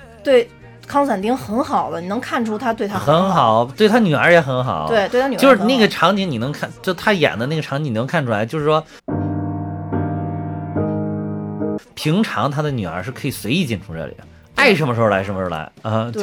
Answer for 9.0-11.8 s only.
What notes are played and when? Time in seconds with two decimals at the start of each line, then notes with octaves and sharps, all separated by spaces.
9.08 G1 G2 D#3 A#3
9.92 G1 G2 D#3 A#3
10.75 G#2 D#3 G#3 D#4 A#4
11.60 D#3 G#3 D#4 A#4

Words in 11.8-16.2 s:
平常他的女儿是可以随意进出这里，爱什么时候来什么时候来啊，对。